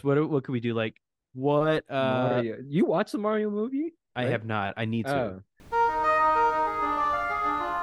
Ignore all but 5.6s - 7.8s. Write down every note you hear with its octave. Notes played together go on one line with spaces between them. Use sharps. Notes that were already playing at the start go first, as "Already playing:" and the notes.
A#4
D#4
D#5
D#4
A#4
D#4
G#4
D4
D5
F5
G#4
D4
F4